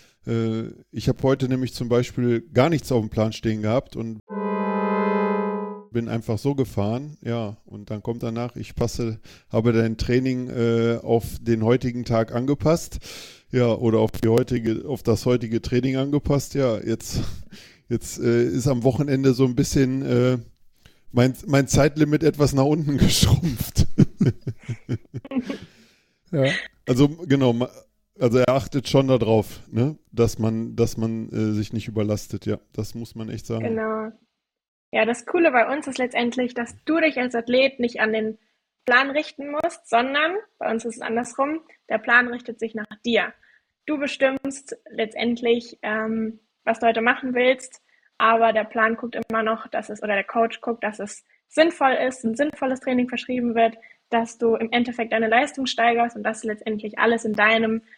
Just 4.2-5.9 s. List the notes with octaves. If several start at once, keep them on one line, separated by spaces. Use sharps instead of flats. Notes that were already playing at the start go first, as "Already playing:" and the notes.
G3 G#3 G#4 A4 B4 C5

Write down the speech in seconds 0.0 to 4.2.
Äh, ich habe heute nämlich zum Beispiel gar nichts auf dem Plan stehen gehabt und